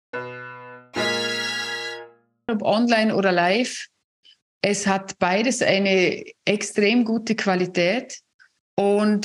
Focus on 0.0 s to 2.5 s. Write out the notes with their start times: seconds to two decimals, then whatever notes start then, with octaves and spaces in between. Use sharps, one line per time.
0.13 B2
0.96 A#2 G#3 A#3 F6 G#6 B6